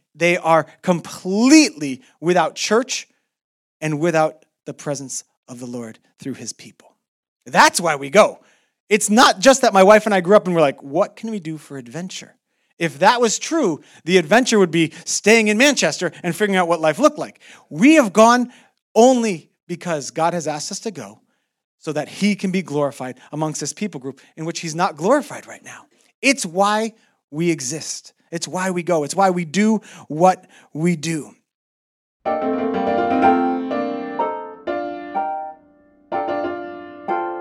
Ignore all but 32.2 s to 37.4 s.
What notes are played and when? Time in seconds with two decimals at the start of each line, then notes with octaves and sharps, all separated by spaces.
32.25 A#3 D4 A4 D#5 G5
32.41 A3 C4
32.53 A#3
32.58 A3 C4
32.74 G3 A#3
32.87 A#3 D4
32.98 D4 F4
33.10 C4 D#4
33.22 A3 C4 F4 C5 G5 A#5
33.71 A#3 D4
34.19 A4 C5 D#5 A#5
34.67 D4 F4
35.15 A#4 D#5 G5 A#5
36.12 D4 F4 A4 D5 G5 A#5
36.28 D4 F4
36.44 D4 F4
37.08 F4 A4 C5 G5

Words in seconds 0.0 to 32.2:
they are completely without church, and without the presence of the Lord through his people. That's why we go. It's not just that my wife and I grew up and we're like, what can we do for adventure? If that was true, the adventure would be staying in Manchester and figuring out what life looked like. We have gone only because God has asked us to go so that he can be glorified amongst this people group in which he's not glorified right now. It's why we exist. It's why we go. It's why we do what we do.